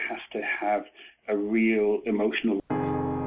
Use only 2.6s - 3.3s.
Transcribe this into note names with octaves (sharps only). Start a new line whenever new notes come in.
F1 F2 D#3 G#4